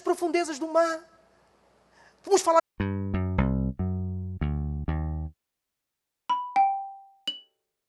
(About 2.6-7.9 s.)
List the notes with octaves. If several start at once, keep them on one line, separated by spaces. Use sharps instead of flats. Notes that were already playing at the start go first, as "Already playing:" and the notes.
G2
F#2
C2
F#2
D2
D#2
B5
G5
F#7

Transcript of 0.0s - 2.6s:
profundezas do mar. Vamos falar